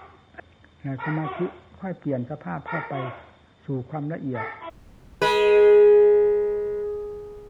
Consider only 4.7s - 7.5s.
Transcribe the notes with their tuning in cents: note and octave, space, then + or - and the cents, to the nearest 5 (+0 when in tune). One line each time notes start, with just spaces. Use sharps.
G#3 +0 B4 -30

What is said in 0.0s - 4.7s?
สมาธิค่อยเปลี่ยนสภาพเข้าไปสู่ความละเอียด